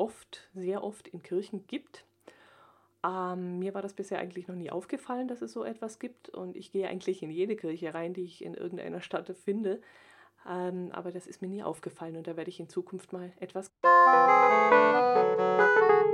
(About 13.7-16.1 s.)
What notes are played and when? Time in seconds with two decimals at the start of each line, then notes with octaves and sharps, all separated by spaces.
13.84 F4 C5
14.06 C4
14.13 B4
14.28 G#4
14.43 B4
14.50 A3
14.71 D4 B4
14.93 B3
15.15 F#3 A4
15.38 F#3
15.59 G#4 B4
15.76 F#4 A4
15.89 G#4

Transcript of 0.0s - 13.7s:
oft, sehr oft in Kirchen gibt. Ähm, mir war das bisher eigentlich noch nie aufgefallen, dass es so etwas gibt. Und ich gehe eigentlich in jede Kirche rein, die ich in irgendeiner Stadt finde. Ähm, aber das ist mir nie aufgefallen und da werde ich in Zukunft mal etwas